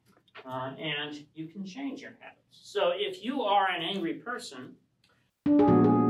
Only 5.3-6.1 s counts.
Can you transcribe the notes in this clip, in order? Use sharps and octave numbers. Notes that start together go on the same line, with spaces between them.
D4
G#4
A#2 F3 G#3 B3 F#4
G#4